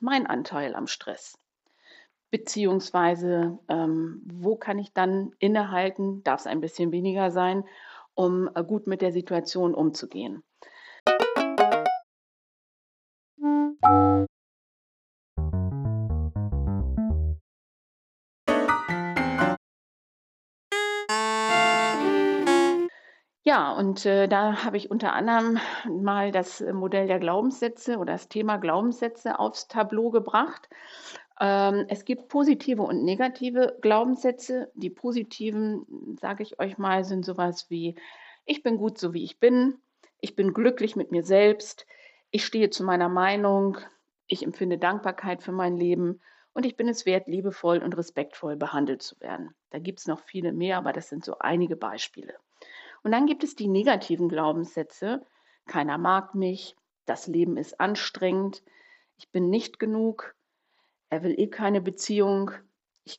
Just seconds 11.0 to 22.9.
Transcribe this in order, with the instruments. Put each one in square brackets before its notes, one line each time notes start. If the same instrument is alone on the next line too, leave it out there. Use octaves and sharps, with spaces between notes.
[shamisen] F#4 D#5
A#4 B4
C#4 D#4 E4
G#3 G#4 F#5
D#3 A#4 F5
F#5
[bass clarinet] D4
[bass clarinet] G2 [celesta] F#5 G#5 E6
[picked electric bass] D#2
F#2
C#3
A2
D#2
G#2
C#2
G2
C2
A3
D#2
[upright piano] A3 B3 D4 D#4 C#5 D#5
A#5 D6 D#6 F#6 B6
F3 B6
E2 C4 G5 C7
F#3 D4 F4 G5 C6 F#6
[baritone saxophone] G#4
A3
[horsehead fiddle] F5
D4 G4
[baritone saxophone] C#4 [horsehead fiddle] F4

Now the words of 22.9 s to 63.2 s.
Ja, und äh, da habe ich unter anderem mal das Modell der Glaubenssätze oder das Thema Glaubenssätze aufs Tableau gebracht. Ähm, es gibt positive und negative Glaubenssätze. Die positiven, sage ich euch mal, sind sowas wie, ich bin gut so wie ich bin, ich bin glücklich mit mir selbst, ich stehe zu meiner Meinung, ich empfinde Dankbarkeit für mein Leben und ich bin es wert, liebevoll und respektvoll behandelt zu werden. Da gibt es noch viele mehr, aber das sind so einige Beispiele. Und dann gibt es die negativen Glaubenssätze. Keiner mag mich, das Leben ist anstrengend, ich bin nicht genug, er will eh keine Beziehung, ich